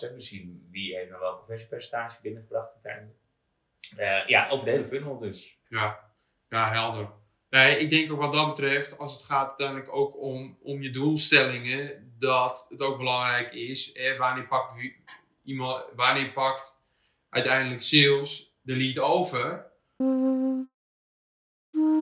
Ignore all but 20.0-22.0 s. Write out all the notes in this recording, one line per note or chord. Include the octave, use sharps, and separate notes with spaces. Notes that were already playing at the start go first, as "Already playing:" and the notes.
Already playing: C4
D#4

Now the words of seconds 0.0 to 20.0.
Hè. We zien wie heeft nou welk conversiepercentage binnengebracht uiteindelijk. Uh, ja, over de hele funnel dus. Ja, ja helder. Nee, ik denk ook wat dat betreft, als het gaat uiteindelijk ook om, om je doelstellingen, dat het ook belangrijk is, hè, wanneer pakt iemand, wanneer pakt uiteindelijk sales de lead over.